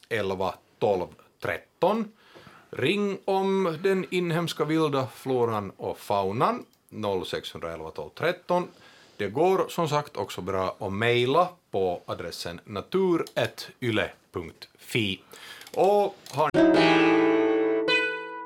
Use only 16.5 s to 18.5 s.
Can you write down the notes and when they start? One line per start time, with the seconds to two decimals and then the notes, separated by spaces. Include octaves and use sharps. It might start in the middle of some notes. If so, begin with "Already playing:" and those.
16.54 F#3 D#4 E4
16.74 A2 E3 A3 G4 G#4 A#4
17.88 B4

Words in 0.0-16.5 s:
11 12 13. Ring om den inhemska vilda floran och faunan 0611 12 13. Det går som sagt också bra att mejla på adressen natur.yle.fi. Och har